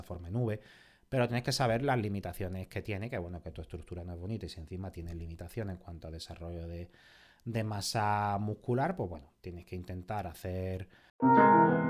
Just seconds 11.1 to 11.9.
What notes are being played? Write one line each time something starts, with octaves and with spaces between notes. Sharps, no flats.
C3 A#4
G#3
E3
B3